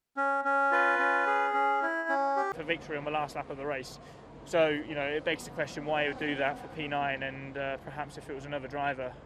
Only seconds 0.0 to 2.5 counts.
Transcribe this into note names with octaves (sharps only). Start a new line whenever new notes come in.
C#4
C#4
F4 B4
C#4
G#4
C#4
E4
C#4
G4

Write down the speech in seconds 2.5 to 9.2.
for victory on the last lap of the race. So you know it begs the question why he would do that for P9, and uh, perhaps if it was another driver,